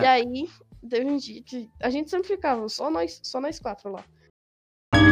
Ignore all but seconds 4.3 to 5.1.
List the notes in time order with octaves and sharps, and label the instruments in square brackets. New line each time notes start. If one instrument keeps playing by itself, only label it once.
[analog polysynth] A#1 G2 G#6 [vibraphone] A#3 D4 D#4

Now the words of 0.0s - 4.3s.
E aí, teve um dia que. A gente sempre ficava, só nós, só nós quatro lá.